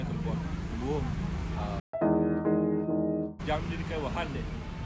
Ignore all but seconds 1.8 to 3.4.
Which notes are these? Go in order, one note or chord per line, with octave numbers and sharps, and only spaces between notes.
E5
E2 D#3 G#3 D#5
E2 D#3 G#3
E2 D#3 G#3